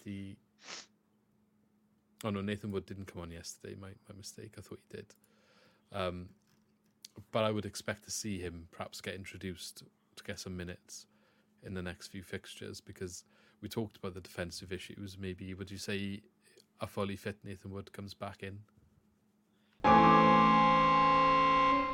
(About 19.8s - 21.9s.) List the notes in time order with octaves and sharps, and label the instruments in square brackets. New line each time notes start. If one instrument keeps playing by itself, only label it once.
[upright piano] E3 A3 C4 [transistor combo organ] C#4 C5 [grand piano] G#5 D6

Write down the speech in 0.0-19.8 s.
He. Oh no, Nathan Wood didn't come on yesterday. My my mistake. I thought he did. Um, but I would expect to see him perhaps get introduced to get some minutes in the next few fixtures because we talked about the defensive issues. Maybe would you say a fully fit Nathan Wood comes back in?